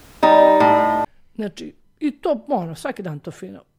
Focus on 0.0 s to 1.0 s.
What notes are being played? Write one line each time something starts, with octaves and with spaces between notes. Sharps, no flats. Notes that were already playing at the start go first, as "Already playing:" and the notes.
G3 D#4
A2